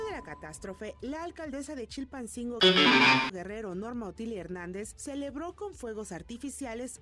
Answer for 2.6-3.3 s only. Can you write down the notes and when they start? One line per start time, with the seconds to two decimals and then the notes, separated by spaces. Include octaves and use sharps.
2.63 F#3
2.78 D3
2.86 B2
2.92 C3
3.02 B2
3.07 C3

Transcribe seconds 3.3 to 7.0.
Guerrero, Norma Otilia Hernández, celebró con fuegos artificiales